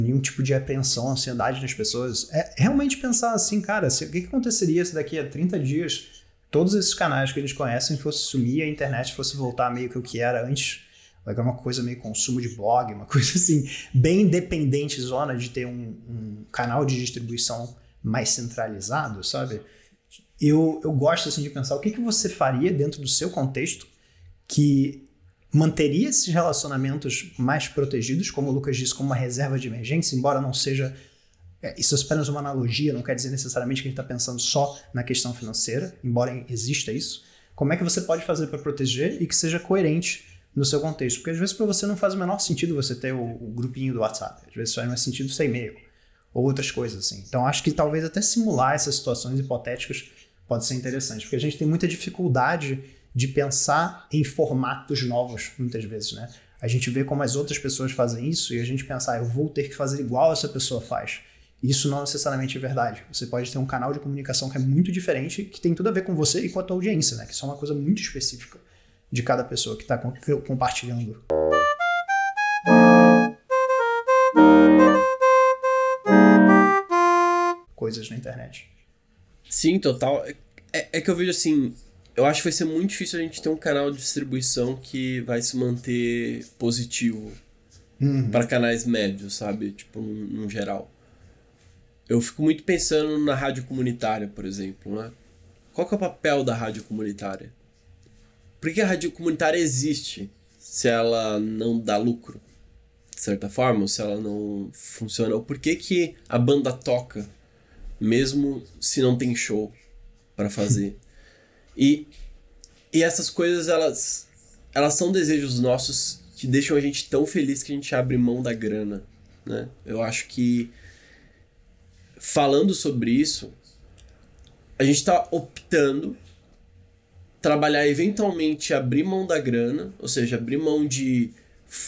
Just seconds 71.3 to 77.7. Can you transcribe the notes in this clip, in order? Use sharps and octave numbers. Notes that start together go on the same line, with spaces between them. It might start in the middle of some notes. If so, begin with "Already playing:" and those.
Already playing: D#2
D5
F5
G5
G#5
D3 F3 A#3 D#4 G#5
C5
C5
A#4
C5
D#2 D#3 G3 A#3 D#4 A#4
C5
D5
C5
C5
C5
C3 G3 A#3 D#4 G#4
G4
F4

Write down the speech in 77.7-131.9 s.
coisas na internet. Sim, total. É, é que eu vejo assim. Eu acho que vai ser muito difícil a gente ter um canal de distribuição que vai se manter positivo para canais médios, sabe? Tipo, no, no geral. Eu fico muito pensando na rádio comunitária, por exemplo, né? Qual que é o papel da rádio comunitária? Por que a rádio comunitária existe se ela não dá lucro? Certa forma, ou se ela não funciona, ou por que, que a banda toca, mesmo se não tem show para fazer. e, e essas coisas, elas, elas são desejos nossos que deixam a gente tão feliz que a gente abre mão da grana, né? Eu acho que falando sobre isso, a gente está optando trabalhar eventualmente abrir mão da grana, ou seja, abrir mão de